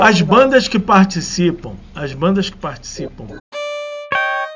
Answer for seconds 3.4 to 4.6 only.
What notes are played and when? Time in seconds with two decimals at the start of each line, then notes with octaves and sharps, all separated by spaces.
3.52 D5
4.12 C#5 D#5 G5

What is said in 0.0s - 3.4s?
As bandas que participam, as bandas que participam